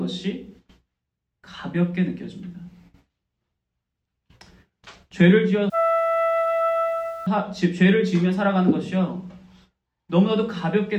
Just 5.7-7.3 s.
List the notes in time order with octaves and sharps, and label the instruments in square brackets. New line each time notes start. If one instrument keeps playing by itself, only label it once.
[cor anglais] E5